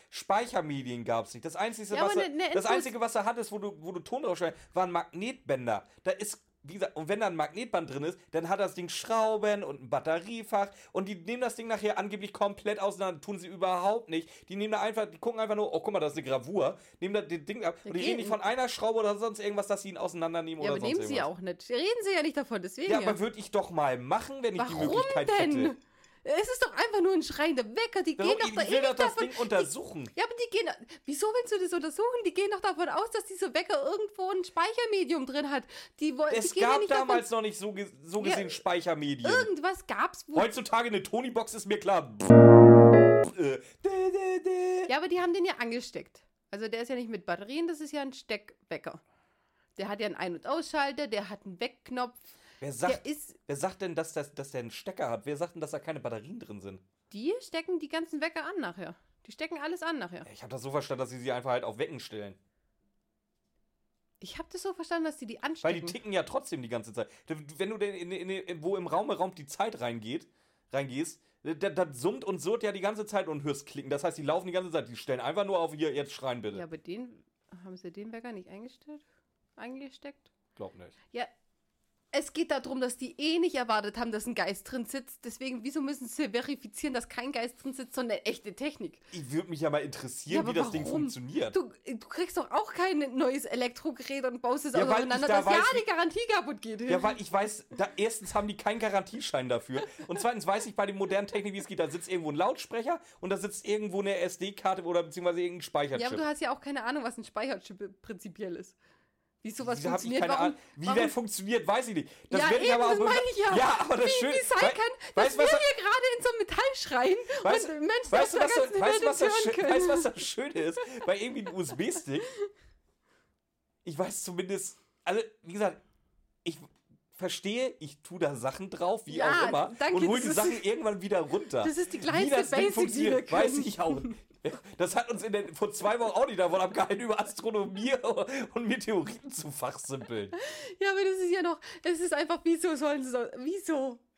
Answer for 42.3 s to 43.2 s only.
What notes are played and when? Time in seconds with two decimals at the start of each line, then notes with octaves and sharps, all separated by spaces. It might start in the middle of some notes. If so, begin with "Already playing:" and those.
Already playing: A#2 A3 C#4 F4 A#4 D#5
42.93 G#4 C#5 E5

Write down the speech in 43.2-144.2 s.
Äh. Ja, aber die haben den ja angesteckt. Also der ist ja nicht mit Batterien, das ist ja ein Steckwecker. Der hat ja einen Ein- und Ausschalter, der hat einen Weckknopf. Wer sagt, wer sagt denn, dass, das, dass der einen Stecker hat? Wer sagt denn, dass da keine Batterien drin sind? Die stecken die ganzen Wecker an nachher. Die stecken alles an nachher. Ich habe das so verstanden, dass sie sie einfach halt auf Wecken stellen. Ich habe das so verstanden, dass die die Weil anstecken. die ticken ja trotzdem die ganze Zeit. Wenn du denn in, in, in, wo im Raum, Raum die Zeit reingeht, reingehst, das, das summt und surrt ja die ganze Zeit und hörst klicken. Das heißt, die laufen die ganze Zeit. Die stellen einfach nur auf hier, jetzt schreien bitte. ja, aber den. Haben sie den Wecker nicht eingestellt? Eingesteckt? Glaub nicht. Ja. Es geht darum, dass die eh nicht erwartet haben, dass ein Geist drin sitzt. Deswegen, wieso müssen sie verifizieren, dass kein Geist drin sitzt, sondern echte Technik? Ich würde mich ja mal interessieren, aber wie das Ding warum? funktioniert. Du, du kriegst doch auch kein neues Elektrogerät und baust es Ja, auseinander, da dass ja weiß, wie- die Garantie kaputt geht. Ja, weil ich weiß, da, erstens haben die keinen Garantieschein dafür. Und zweitens weiß ich bei den modernen Technik, wie es geht. Da sitzt irgendwo ein Lautsprecher und da sitzt irgendwo eine SD-Karte oder beziehungsweise irgendein Speicherchip. Ja, aber du hast ja auch keine Ahnung, was ein Speicherchip prinzipiell ist. Wie sowas ich funktioniert. keine warum, Ahnung. Wie warum, der funktioniert, weiß ich nicht. Das ja, werde ich eben, aber auch meine ich ja. Ja, aber das wie, schön. Wie sein wei- kann, weißt, dass wir hier gerade in so einem Metall schreien Weißt, und Menschen weißt, du, der was, ganzen das- weißt, Welt was das, hören können. weißt du, was das Schöne ist? Bei irgendwie einem USB-Stick. Ich weiß zumindest, also wie gesagt, ich verstehe, ich tue da Sachen drauf, wie Ja, auch immer, danke, und hole die Sachen irgendwann wieder runter. Das ist die Wie kleinste Basic, die wir weiß können. ich auch. Das hat uns in den, vor zwei Wochen auch nicht davon abgehalten, über Astronomie und Meteoriten zu fachsimpeln. Ja, aber das ist ja noch, es ist einfach, wieso sollen sie so, wieso?